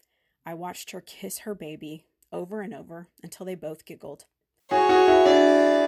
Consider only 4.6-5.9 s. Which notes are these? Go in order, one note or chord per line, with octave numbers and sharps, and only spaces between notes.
F#4 G#4 C#5
F#4 G#4
E4 F#4
D4 E4 D5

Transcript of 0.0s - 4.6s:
I watched her kiss her baby over and over until they both giggled,